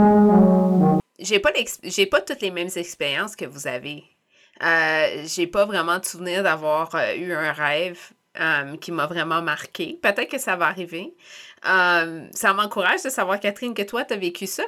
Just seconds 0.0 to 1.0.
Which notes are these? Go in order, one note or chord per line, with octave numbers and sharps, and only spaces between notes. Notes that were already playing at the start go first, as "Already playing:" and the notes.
Already playing: G#3
F#3
D#3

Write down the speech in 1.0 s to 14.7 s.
j'ai pas, j'ai pas toutes les mêmes expériences que vous avez. Euh, j'ai pas vraiment de souvenir d'avoir euh, eu un rêve euh, qui m'a vraiment marqué. Peut-être que ça va arriver. ça m'encourage de savoir, Catherine, que toi, tu as vécu ça.